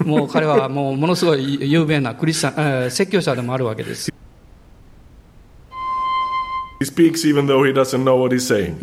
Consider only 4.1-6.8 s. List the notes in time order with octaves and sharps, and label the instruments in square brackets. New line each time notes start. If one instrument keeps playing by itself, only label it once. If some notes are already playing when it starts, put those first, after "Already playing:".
[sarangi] C6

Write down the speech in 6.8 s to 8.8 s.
He speaks even though he doesn't know what he's saying.